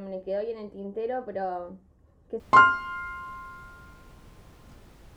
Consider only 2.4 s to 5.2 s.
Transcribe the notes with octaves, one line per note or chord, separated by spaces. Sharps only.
C6 F6